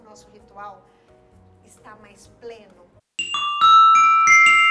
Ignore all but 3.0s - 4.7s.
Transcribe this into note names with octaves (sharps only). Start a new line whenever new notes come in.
F7
D6
E6
D7
C7
F7